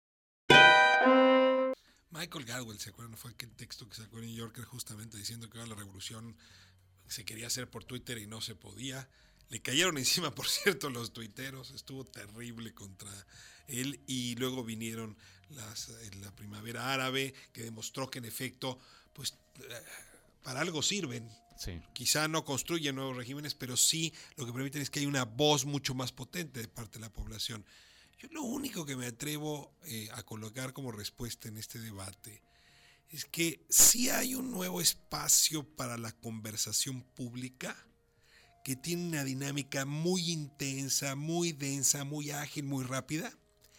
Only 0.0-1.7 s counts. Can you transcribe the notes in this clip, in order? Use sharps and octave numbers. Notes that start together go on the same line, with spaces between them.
B4 D#5 G5
C4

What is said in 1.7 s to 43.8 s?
Michael Gadwell, ¿se acuerdan? Fue aquel texto que sacó en New Yorker justamente diciendo que la revolución se quería hacer por Twitter y no se podía. Le cayeron encima, por cierto, los tuiteros. Estuvo terrible contra él. Y luego vinieron las, eh, la primavera árabe, que demostró que en efecto, pues eh, para algo sirven. Quizá no construyen nuevos regímenes, pero sí lo que permiten es que hay una voz mucho más potente de parte de la población. Yo lo único que me atrevo eh, a colocar como respuesta en este debate es que sí hay un nuevo espacio para la conversación pública que tiene una dinámica muy intensa, muy densa, muy ágil, muy rápida.